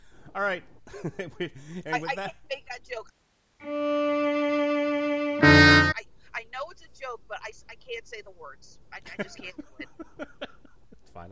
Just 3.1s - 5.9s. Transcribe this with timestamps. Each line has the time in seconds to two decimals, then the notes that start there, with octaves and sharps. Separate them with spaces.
3.64 D4
5.43 F2 D3 D#4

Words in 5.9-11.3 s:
I, I know it's a joke, but I, I can't say the words. I, I just can't do it. it's fine.